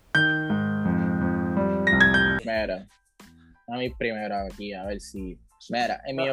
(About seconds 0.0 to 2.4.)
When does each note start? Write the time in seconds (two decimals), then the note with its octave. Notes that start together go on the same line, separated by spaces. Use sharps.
0.15 D#3 G6
0.50 G#2
0.85 F2
1.21 F2
1.57 G3
1.87 A#6
1.92 C2
2.01 G#6
2.14 G6